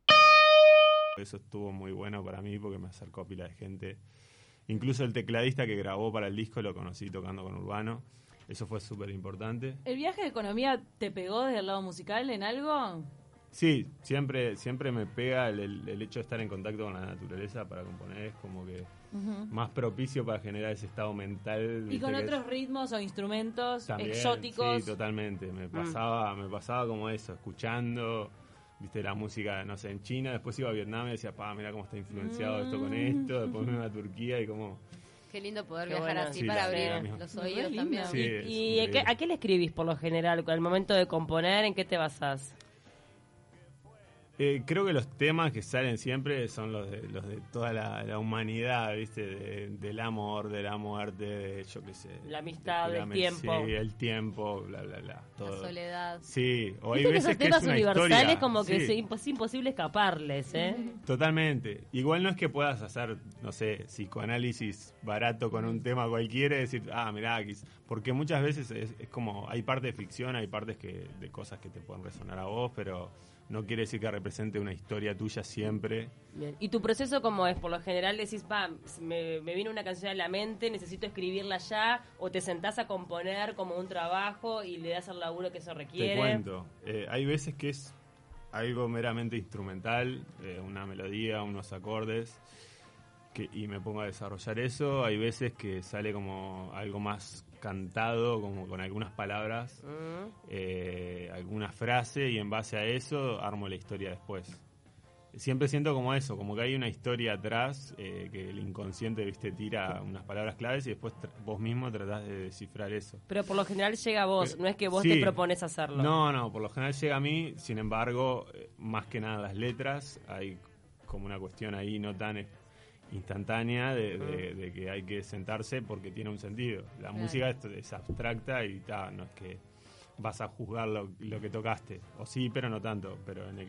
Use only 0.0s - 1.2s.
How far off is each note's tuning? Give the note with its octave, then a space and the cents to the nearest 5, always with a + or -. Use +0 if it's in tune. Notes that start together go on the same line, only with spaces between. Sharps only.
D#5 -20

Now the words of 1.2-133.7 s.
Eso estuvo muy bueno para mí porque me acercó a pila de gente. Incluso el tecladista que grabó para el disco lo conocí tocando con Urbano. Eso fue súper importante. ¿El viaje de economía te pegó desde el lado musical en algo? Sí, siempre, siempre me pega el, el- el hecho de estar en contacto con la naturaleza para componer, es como que más propicio para generar ese estado mental. Y con otros es- ritmos o instrumentos también, exóticos. Sí, totalmente. Mm. Me pasaba, me pasaba como eso, escuchando, viste, la música, no sé, en China, después iba a Vietnam y decía, pa, mira cómo está influenciado esto con esto, después me iba a Turquía y como... Qué lindo poder Qué viajar bueno. así Sí, para abrir los oídos también. Sí, ¿Y a qué, increíble. a qué le escribís por lo general? Al momento de componer, ¿en qué te basás? Eh, creo que los temas que salen siempre son los de, los de toda la, la humanidad, ¿viste? De- del amor, de la muerte, de yo qué sé. La amistad, de el tiempo. Sí, el tiempo, bla, bla, bla. Todo. La soledad. Sí, o hay que esos que es temas una universales historia. como que Sí, es impos- imposible escaparles, ¿eh? Totalmente. Igual no es que puedas hacer, no sé, psicoanálisis barato con un tema cualquiera y decir, ah, mirá, quis-". porque muchas veces es, es como, hay partes de ficción, hay partes que de cosas que te pueden resonar a vos, pero no quiere decir que represente una historia tuya siempre. Bien. ¿Y tu proceso cómo es? Por lo general decís, pa, me, me viene una canción a la mente, necesito escribirla ya, o te sentás a componer como un trabajo y le das el laburo que eso requiere. Te cuento. Eh, hay veces que es algo meramente instrumental, eh, una melodía, unos acordes, que, y me pongo a desarrollar eso. Hay veces que sale como algo más cantado, como con algunas palabras, Mm. eh, alguna frase, y en base a eso armo la historia después. Siempre siento como eso, como que hay una historia atrás, eh, que el inconsciente, viste, tira unas palabras claves y después vos mismo tratás de descifrar eso. Pero por lo general llega a vos, no es que vos Sí. te propones hacerlo. No, no, por lo general llega a mí, sin embargo, eh, más que nada las letras, hay como una cuestión ahí no tan instantánea de, de- de que hay que sentarse porque tiene un sentido. La música es, es abstracta y ta, no es que vas a juzgar lo, lo que tocaste, o sí, pero no tanto, pero en el